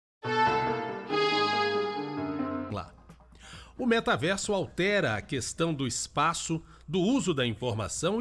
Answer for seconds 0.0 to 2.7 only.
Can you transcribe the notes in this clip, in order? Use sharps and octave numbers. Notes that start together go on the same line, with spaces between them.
B2 A4
C2
A#3
G3
D#3 G#4
G#2
A#3
G3
D3
F#2
C4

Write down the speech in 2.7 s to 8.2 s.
lá. O metaverso altera a questão do espaço, do uso da informação